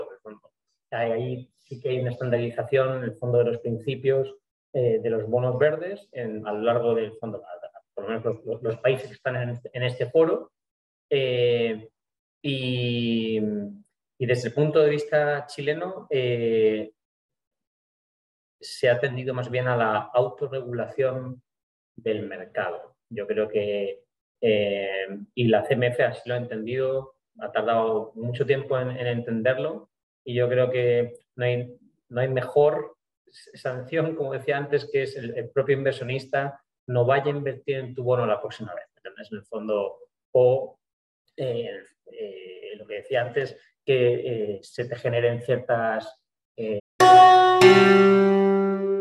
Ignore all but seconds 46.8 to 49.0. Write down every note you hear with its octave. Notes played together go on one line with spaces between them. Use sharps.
F#4
G3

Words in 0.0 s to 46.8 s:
En el fondo. Ahí sí que hay una estandarización en el fondo de los principios eh, de los bonos verdes en, a lo largo del fondo, por lo menos los, países que están en este, este foro. Eh, y, desde el punto de vista chileno, eh, se ha atendido más bien a la autorregulación del mercado. Yo creo que, eh, y la CMF así lo ha entendido, ha tardado mucho tiempo en, en entenderlo, y yo creo que no hay, no hay mejor sanción, como decía antes, que es el propio inversionista no vaya a invertir en tu bono la próxima vez. ¿entendés? En el fondo, o eh, eh, lo que decía antes, que eh, se te generen ciertas